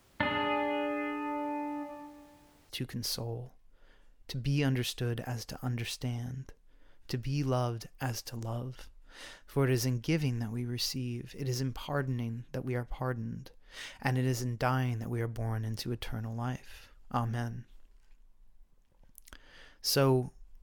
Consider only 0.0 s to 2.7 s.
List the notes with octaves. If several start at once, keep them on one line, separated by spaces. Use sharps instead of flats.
D4 G#4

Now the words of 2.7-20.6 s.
to console, to be understood as to understand to be loved as to love. For it is in giving that we receive, it is in pardoning that we are pardoned, and it is in dying that we are born into eternal life. Amen. So